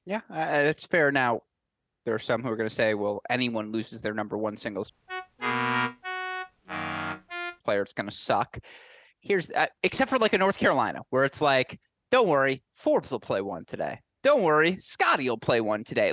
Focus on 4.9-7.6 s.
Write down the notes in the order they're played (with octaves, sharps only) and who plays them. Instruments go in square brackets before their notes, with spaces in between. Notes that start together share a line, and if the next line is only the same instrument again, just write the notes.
[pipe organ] F#4
B2 A#3 G#4
A#4
F#4
F#2 D#3 A#3
F4